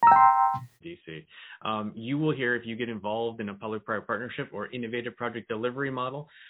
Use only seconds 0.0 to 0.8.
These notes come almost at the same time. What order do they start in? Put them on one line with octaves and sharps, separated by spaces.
A#5 E6 G5 C6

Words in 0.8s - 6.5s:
DC. Um, you will hear if you get involved in a public-private partnership or innovative project delivery model